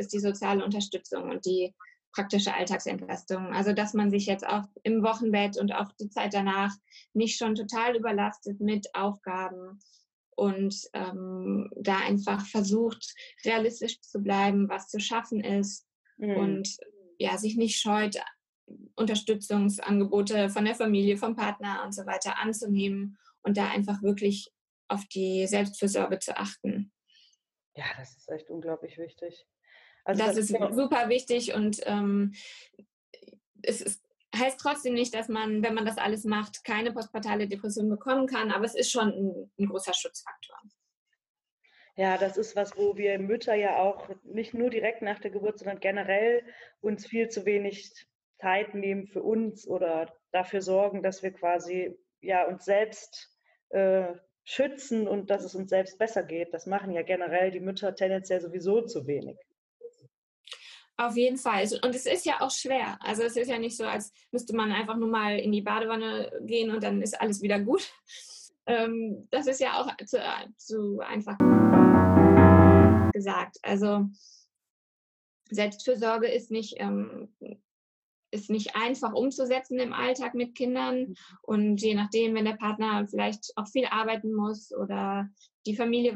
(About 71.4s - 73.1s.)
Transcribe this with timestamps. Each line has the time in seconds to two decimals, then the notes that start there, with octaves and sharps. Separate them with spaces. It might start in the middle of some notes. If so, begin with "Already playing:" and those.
Already playing: A2 F#3 B3 D4
71.51 A2
71.73 F#3 B3 D4
71.94 F#2
72.16 E3 G3
72.37 F#2
72.58 E3 G3
72.80 A2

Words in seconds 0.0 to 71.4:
ist die soziale Unterstützung und die praktische Alltagsentlastung. Also dass man sich jetzt auch im Wochenbett und auch die Zeit danach nicht schon total überlastet mit Aufgaben und ähm, da einfach versucht, realistisch zu bleiben, was zu schaffen ist mhm. und ja, sich nicht scheut, Unterstützungsangebote von der Familie, vom Partner und so weiter anzunehmen und da einfach wirklich auf die Selbstfürsorge zu achten. Ja, das ist echt unglaublich wichtig. Also das, das ist super wichtig und ähm, es ist, heißt trotzdem nicht, dass man, wenn man das alles macht, keine postpartale Depression bekommen kann, aber es ist schon ein, ein großer Schutzfaktor. Ja, das ist was, wo wir Mütter ja auch nicht nur direkt nach der Geburt, sondern generell uns viel zu wenig Zeit nehmen für uns oder dafür sorgen, dass wir quasi ja uns selbst äh, schützen und dass es uns selbst besser geht. Das machen ja generell die Mütter tendenziell sowieso zu wenig. Auf jeden Fall. Und es ist ja auch schwer. Also es ist ja nicht so, als müsste man einfach nur mal in die Badewanne gehen und dann ist alles wieder gut. Ähm, das ist ja auch zu, zu, einfach